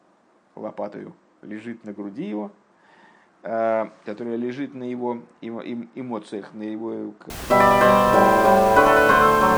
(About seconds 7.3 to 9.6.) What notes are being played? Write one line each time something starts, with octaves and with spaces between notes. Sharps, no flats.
B2 G3 E5
D5
D5
B2 G3 C5
A2 G3
A2 G3
D3 A3 B4
A4
B4
D3 A3 C5
F#3 A3